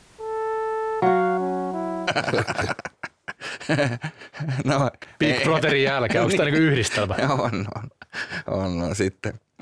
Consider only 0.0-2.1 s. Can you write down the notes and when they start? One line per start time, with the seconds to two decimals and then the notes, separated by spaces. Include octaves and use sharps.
0.21 A4
1.02 F#3 F#4 F5
1.40 C#4
1.73 E4